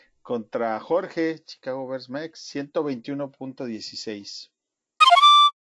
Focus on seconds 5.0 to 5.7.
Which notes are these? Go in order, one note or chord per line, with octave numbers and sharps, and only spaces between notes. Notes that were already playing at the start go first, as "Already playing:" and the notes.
D#6
C6
F5
C#6
D6